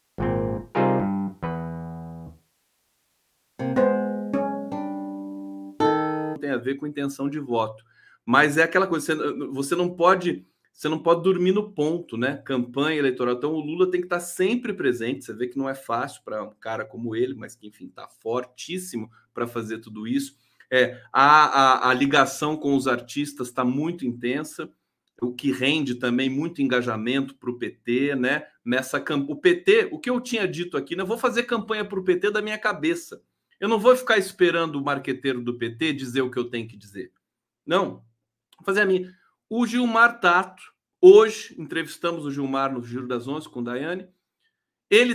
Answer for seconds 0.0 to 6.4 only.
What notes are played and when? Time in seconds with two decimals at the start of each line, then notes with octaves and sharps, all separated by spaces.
0.18 G#1 A#2 C4
0.75 C3 G3 D#4 F4 G#4 A#4
1.00 G2
1.43 E2 B4
3.59 C3 A#3
3.76 G#3 B3 C5
4.34 C#4
4.72 G3 D4
5.80 D#3 D#4 A4